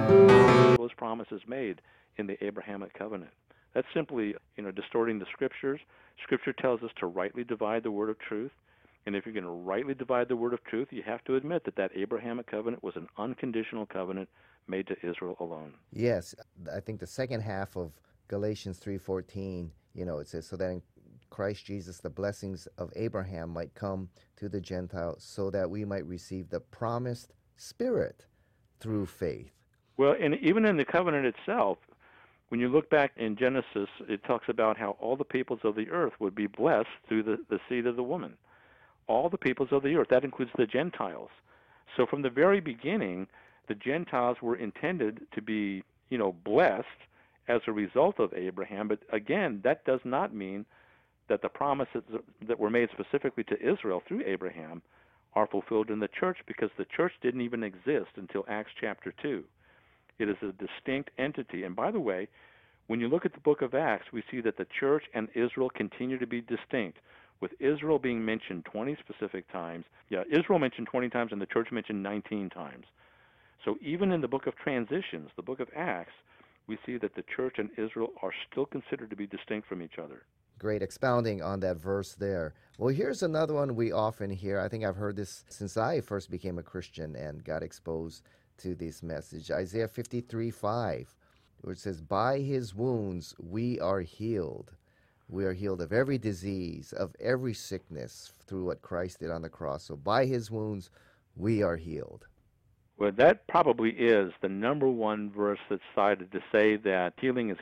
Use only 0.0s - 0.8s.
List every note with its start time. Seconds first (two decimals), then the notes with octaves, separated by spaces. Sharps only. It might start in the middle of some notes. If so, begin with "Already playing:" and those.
Already playing: A2 C3
0.09 G3
0.28 D2 B2
0.48 C3 A3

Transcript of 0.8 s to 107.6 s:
those promises made in the Abrahamic covenant. That's simply, you know, distorting the scriptures. Scripture tells us to rightly divide the word of truth. And if you're going to rightly divide the word of truth, you have to admit that that Abrahamic covenant was an unconditional covenant made to Israel alone. Yes, I think the second half of Galatians 3:14, you know, it says so that in Christ Jesus the blessings of Abraham might come to the Gentiles so that we might receive the promised spirit through faith. Well, and even in the covenant itself, when you look back in Genesis, it talks about how all the peoples of the earth would be blessed through the, the seed of the woman. All the peoples of the earth. That includes the Gentiles. So from the very beginning, the Gentiles were intended to be, you know, blessed as a result of Abraham. But again, that does not mean that the promises that were made specifically to Israel through Abraham are fulfilled in the church because the church didn't even exist until Acts chapter 2. It is a distinct entity. And by the way, when you look at the book of Acts, we see that the church and Israel continue to be distinct, with Israel being mentioned 20 specific times. Yeah, Israel mentioned 20 times and the church mentioned 19 times. So even in the book of transitions, the book of Acts, we see that the church and Israel are still considered to be distinct from each other. Great expounding on that verse there. Well, here's another one we often hear. I think I've heard this since I first became a Christian and got exposed to this message. Isaiah 53 5, where it says, By his wounds we are healed. We are healed of every disease, of every sickness through what Christ did on the cross. So by his wounds we are healed. Well, that probably is the number one verse that's cited to say that healing is